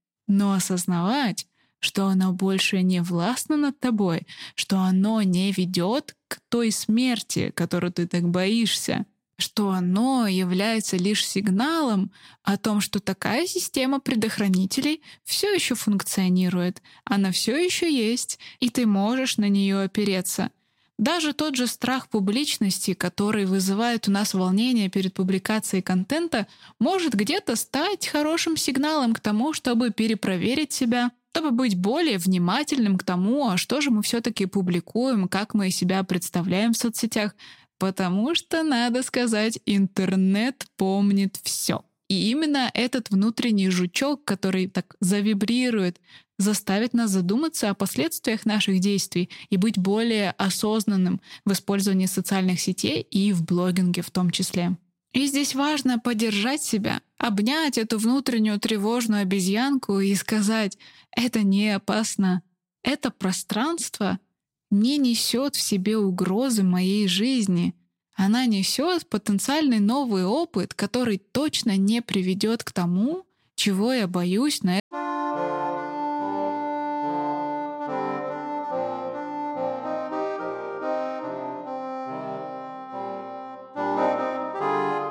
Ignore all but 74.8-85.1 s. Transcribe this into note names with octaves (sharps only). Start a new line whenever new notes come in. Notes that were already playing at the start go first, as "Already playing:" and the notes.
D4 F4
D3 F3 D4 F4
D4
A#2 G3
D3 F3
D4
D3 G3 C4
C4
D4
D4
A#2 F3 C4
D4
A#2 F3 C4
C4 D#4
D#4 G4
A#2 F3 G4 A#4
C4 D#4
C3 F3 D4
C4
C3 D#3 G3
A#2 G3
A#2 G3 D4
C4 D#4
C4 D#4
G4
D3 G3 F4 G#4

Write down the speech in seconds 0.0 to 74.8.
но осознавать, что оно больше не властно над тобой, что оно не ведет к той смерти, которую ты так боишься, что оно является лишь сигналом о том, что такая система предохранителей все еще функционирует, она все еще есть, и ты можешь на нее опереться. Даже тот же страх публичности, который вызывает у нас волнение перед публикацией контента, может где-то стать хорошим сигналом к тому, чтобы перепроверить себя, чтобы быть более внимательным к тому, а что же мы все-таки публикуем, как мы себя представляем в соцсетях, Потому что, надо сказать, интернет помнит все. И именно этот внутренний жучок, который так завибрирует, заставит нас задуматься о последствиях наших действий и быть более осознанным в использовании социальных сетей и в блогинге в том числе. И здесь важно поддержать себя, обнять эту внутреннюю тревожную обезьянку и сказать, это не опасно, это пространство— не несет в себе угрозы моей жизни. Она несет потенциальный новый опыт, который точно не приведет к тому, чего я боюсь на